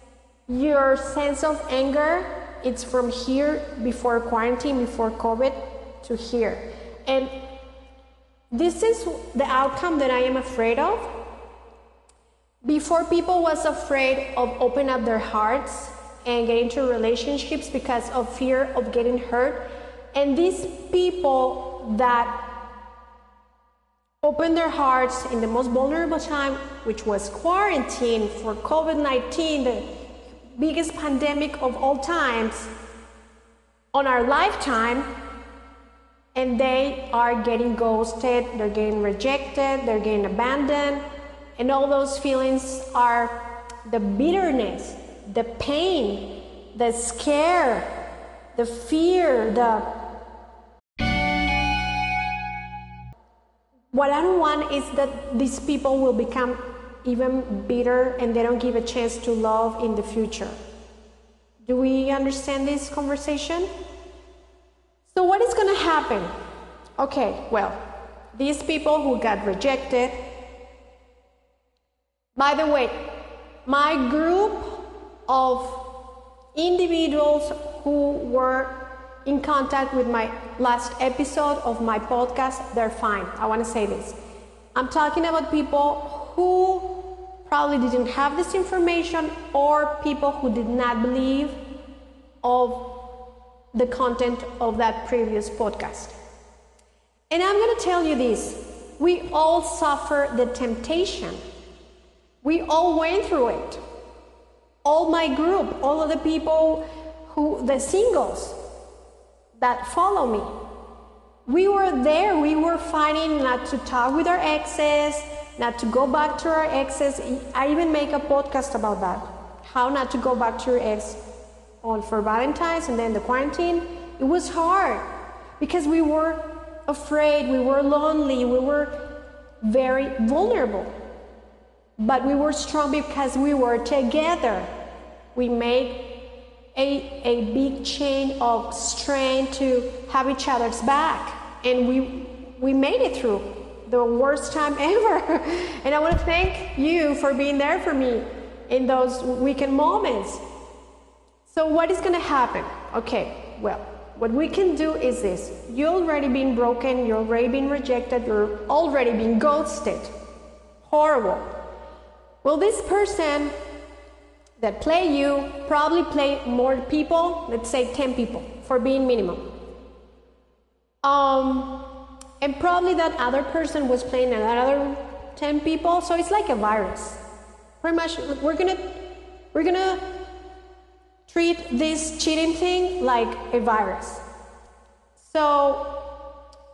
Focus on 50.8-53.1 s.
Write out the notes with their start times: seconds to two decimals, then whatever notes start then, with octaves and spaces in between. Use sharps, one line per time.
51.00 B1 D4 D5 F#5
51.48 G#5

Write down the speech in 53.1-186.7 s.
what I don't want is that these people will become even bitter and they don't give a chance to love in the future. Do we understand this conversation? So, what is going to happen? Okay, well, these people who got rejected, by the way, my group of individuals who were in contact with my last episode of my podcast, they're fine. I want to say this. I'm talking about people who probably didn't have this information or people who did not believe of the content of that previous podcast. And I'm going to tell you this we all suffer the temptation, we all went through it. All my group, all of the people who, the singles, that follow me. We were there, we were fighting not to talk with our exes, not to go back to our exes. I even make a podcast about that. How not to go back to your ex on for Valentine's and then the quarantine. It was hard because we were afraid, we were lonely, we were very vulnerable. But we were strong because we were together. We made a, a big chain of strength to have each other's back. And we, we made it through the worst time ever. and I want to thank you for being there for me in those weekend moments. So, what is going to happen? Okay, well, what we can do is this you already been broken, you're already been rejected, you're already been ghosted. Horrible. Well, this person that play you probably play more people, let's say 10 people for being minimum. Um, and probably that other person was playing another 10 people, so it's like a virus. Pretty much, we're gonna, we're gonna treat this cheating thing like a virus. So,